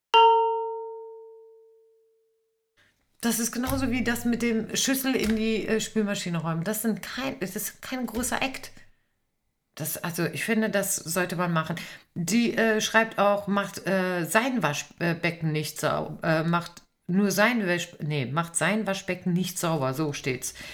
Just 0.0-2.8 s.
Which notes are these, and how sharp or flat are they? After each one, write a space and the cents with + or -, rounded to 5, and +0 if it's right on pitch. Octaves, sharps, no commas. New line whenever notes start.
A4 +30 A#5 -25